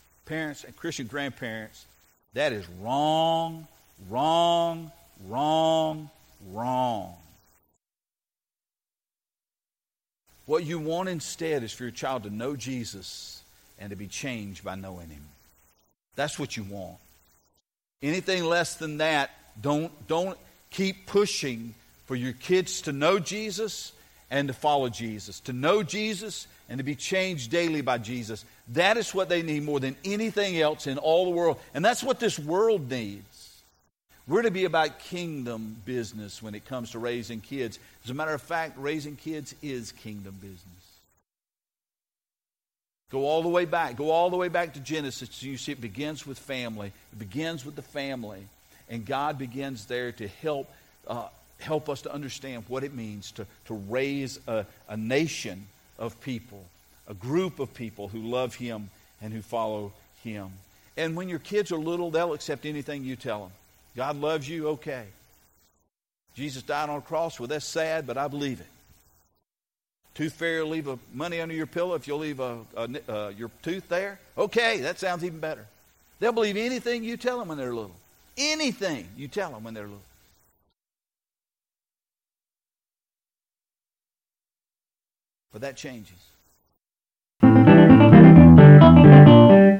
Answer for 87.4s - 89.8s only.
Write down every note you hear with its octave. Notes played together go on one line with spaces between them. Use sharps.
A2 C4
C4
E3 G3 D4
D4
A2 C4
D4
E3 G3 A#3
C4
E2 D4
D3 G3 D4
E2 E4
D4
D3 G3
C4
A#2 D4
G3